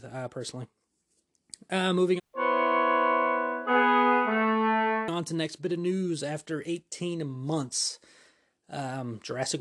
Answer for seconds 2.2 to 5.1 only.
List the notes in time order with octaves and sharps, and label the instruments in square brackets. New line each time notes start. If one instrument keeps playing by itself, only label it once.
[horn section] B3 E4 C5 C#5
B3 G#4
A3